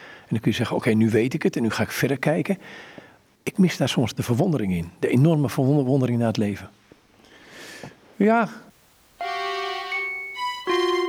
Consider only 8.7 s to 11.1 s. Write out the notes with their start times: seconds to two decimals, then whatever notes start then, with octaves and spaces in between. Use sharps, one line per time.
9.21 F#4 G4 F5
9.92 C#7
10.36 B5
10.67 F4 F#4 C6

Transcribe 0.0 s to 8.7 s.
En dan kun je zeggen, oké, nu weet ik het en nu ga ik verder kijken. Ik mis daar soms de verwondering in. De enorme verwondering naar het leven. Ja,